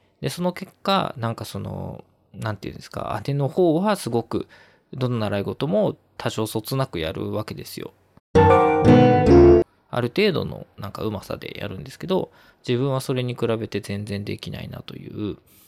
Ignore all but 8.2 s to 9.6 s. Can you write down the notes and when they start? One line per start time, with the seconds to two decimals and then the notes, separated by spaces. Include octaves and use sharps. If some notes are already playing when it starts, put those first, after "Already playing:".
8.35 F#2 D#3 A5
8.50 C5 F#5 D6
8.85 G#2 B2 D3 D#3 B3
9.26 D#2 C#3 A3 C#4 F4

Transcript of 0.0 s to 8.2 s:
で、その結果、なんかその、なんていうんですか、姉の方はすごく、どの習い事も多少そつなくやるわけですよ。